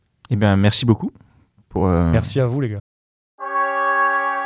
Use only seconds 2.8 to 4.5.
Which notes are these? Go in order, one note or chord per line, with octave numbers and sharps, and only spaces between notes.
C#4 G4 C#5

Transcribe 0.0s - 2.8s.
Eh bien, merci beaucoup pour, euh, Merci à vous, les gars.